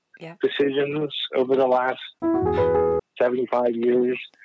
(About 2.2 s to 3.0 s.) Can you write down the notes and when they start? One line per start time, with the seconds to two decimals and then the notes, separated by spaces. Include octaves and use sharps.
2.22 E4
2.34 F#4
2.42 E2 G#4
2.58 E2 B4
2.74 G#4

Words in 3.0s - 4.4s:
seventy five years